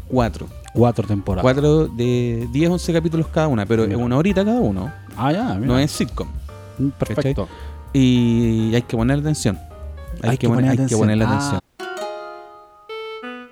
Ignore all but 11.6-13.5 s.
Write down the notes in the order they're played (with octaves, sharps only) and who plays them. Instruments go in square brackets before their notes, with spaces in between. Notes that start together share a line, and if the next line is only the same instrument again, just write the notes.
[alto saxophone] F4 [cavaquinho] F#4 F5
[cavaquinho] G#4 D#5
[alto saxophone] A4
B3